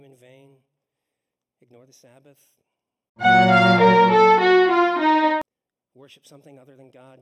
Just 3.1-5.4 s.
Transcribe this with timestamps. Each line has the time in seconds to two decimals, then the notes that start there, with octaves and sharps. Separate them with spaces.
3.21 A#2 F#3 F#5
3.51 F5
3.81 A#4
4.11 A4
4.40 F#4
4.70 F4
5.00 D#4